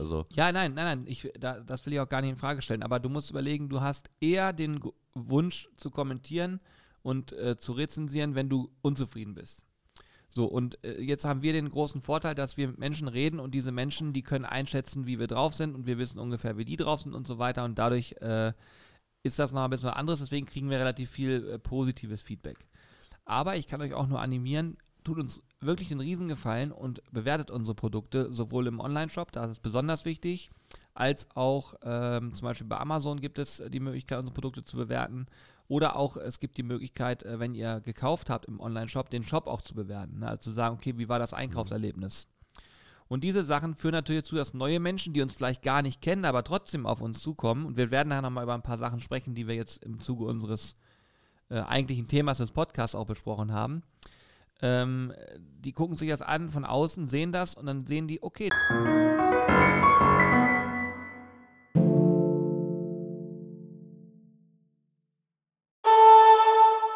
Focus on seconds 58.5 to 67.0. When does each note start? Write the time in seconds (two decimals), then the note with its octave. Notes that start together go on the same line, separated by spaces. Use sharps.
58.51 G#6
58.70 A#2
58.85 D#4
59.19 F#4
59.32 B4
59.48 F#1
59.61 C#7
59.83 C#6
60.01 F#1
60.20 B6
60.32 B3
61.75 D3 E3 F3 A3
65.85 A4